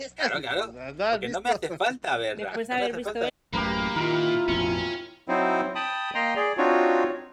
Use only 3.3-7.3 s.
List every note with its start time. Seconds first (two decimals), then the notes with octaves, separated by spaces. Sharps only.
3.53 A1 F#2 A2 A#3 G4 A#4 B4
3.96 A#2 D#3 E4 F4 A#4
4.48 A1 F2 B2 C#4
5.28 F#3 C4 D#4 E4 C5
5.75 G5 A5 B5 D#6
6.15 A#3 D#5 G5 A#5 C6
6.36 G#4 D5
6.57 C4 D4 D#4 F4 F#4 C#5